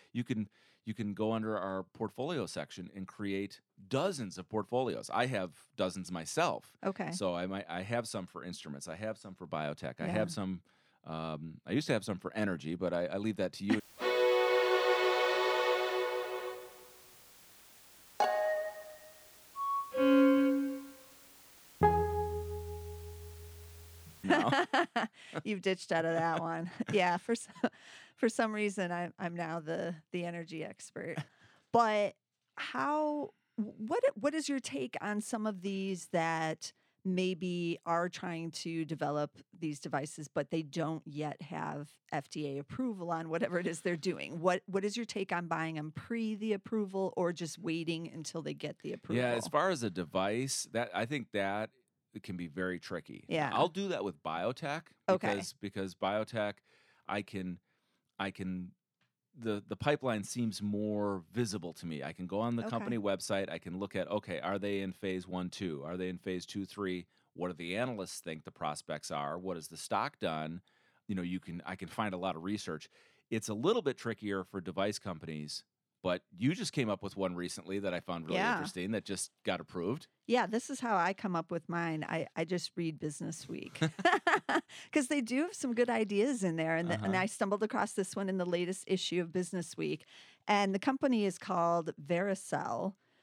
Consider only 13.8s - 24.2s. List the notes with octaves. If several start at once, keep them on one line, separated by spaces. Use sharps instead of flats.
F#4 A4 B4 C#5 D#5
C#5 D#5 F#5 G#5
C#6
C#4 C5
E2 G#4 G#5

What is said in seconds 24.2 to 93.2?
now You've ditched out of that one. Yeah, for some, for some reason I'm I'm now the the energy expert. But how what what is your take on some of these that maybe are trying to develop these devices but they don't yet have FDA approval on whatever it is they're doing? What what is your take on buying them pre the approval or just waiting until they get the approval? Yeah, as far as a device, that I think that can be very tricky. Yeah. I'll do that with biotech Okay. because because biotech, I can, I can. The, the pipeline seems more visible to me. I can go on the Okay. company website. I can look at okay, are they in phase one, two? Are they in phase two, three? What do the analysts think the prospects are? What has the stock done? You know, you can I can find a lot of research. It's a little bit trickier for device companies, but you just came up with one recently that I found really Yeah. interesting that just got approved. Yeah, this is how I come up with mine. I, I just read Business Week because they do have some good ideas in there. And, the, and Uh-huh. I stumbled across this one in the latest issue of Business Week. And the company is called Vericel.